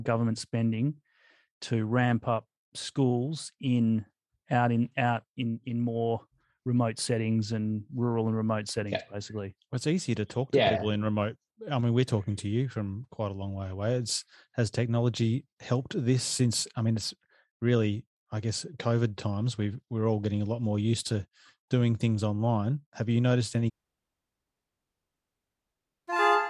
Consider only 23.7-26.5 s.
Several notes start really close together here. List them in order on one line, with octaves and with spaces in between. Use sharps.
F4 A5 F5 G#4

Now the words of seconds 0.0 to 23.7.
government spending to ramp up schools in out in out in in more remote settings and rural and remote settings, yeah. basically. Well, it's easier to talk to yeah. people in remote. I mean, we're talking to you from quite a long way away. It's has technology helped this since? I mean, it's really, I guess, COVID times. we've we're all getting a lot more used to doing things online. Have you noticed any